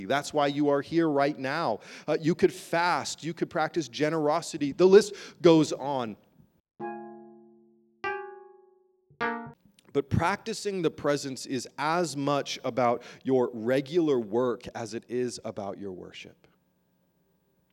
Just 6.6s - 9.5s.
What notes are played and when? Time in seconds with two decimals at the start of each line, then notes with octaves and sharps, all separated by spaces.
6.80 A3 F4 G#5
8.04 F#4 G4 G#5
9.21 A#3 D4 A4 A#4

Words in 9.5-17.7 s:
But practicing the presence is as much about your regular work as it is about your worship.